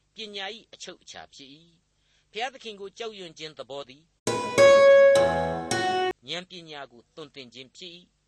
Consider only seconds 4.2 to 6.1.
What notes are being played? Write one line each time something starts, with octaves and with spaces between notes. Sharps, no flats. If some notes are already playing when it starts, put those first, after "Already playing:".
B4
C#5
E2
F#4